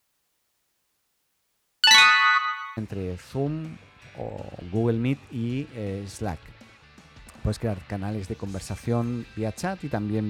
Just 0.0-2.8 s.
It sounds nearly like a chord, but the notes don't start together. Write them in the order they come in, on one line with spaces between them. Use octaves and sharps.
F#6 A5 B6 C#6 D#6